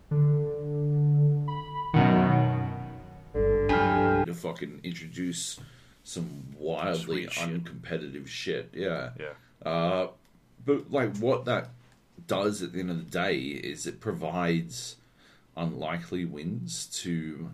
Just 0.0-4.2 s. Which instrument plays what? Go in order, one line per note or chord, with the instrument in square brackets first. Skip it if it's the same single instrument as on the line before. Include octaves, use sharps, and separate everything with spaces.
[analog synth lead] D3
B5
[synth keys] F#2 B2 D#3 [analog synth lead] F#5
[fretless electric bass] G#1 G2 [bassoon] D3
[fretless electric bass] C2 F3 F#3 [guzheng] G2 [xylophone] G#5 F6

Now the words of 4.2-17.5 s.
to fucking introduce some wildly Sweet shit. uncompetitive shit. Yeah. Yeah. Uh, but like what that does at the end of the day is it provides unlikely wins to